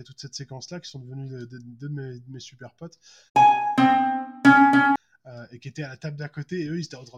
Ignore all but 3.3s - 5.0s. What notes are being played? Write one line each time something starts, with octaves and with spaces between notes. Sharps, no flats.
G#5
C4
C#4
C#4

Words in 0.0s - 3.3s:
toute cette séquence-là, qui sont devenus deux de, de, mes, super potes.